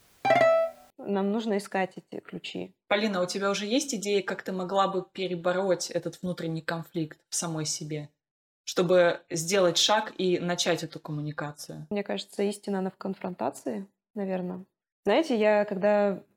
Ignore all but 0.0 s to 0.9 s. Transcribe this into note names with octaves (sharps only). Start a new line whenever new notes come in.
G5
E5
F5
E5